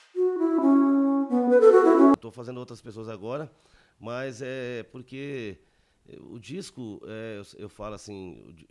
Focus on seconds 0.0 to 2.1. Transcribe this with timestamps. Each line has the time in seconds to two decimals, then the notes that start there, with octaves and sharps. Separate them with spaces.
0.16 F#4
0.39 E4
0.61 C#4
1.29 B3
1.49 B4
1.61 A4
1.72 F#4
1.85 E4
1.97 C#4